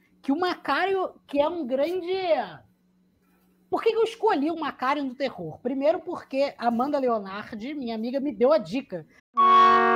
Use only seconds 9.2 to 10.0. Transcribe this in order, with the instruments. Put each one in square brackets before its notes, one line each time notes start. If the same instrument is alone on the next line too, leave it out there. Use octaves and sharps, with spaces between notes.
[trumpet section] A#3 F#4 C#6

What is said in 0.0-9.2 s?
que o Macário, que é um grande. Por que eu escolhi o Macário no terror? Primeiro, porque Amanda Leonardi, minha amiga, me deu a dica.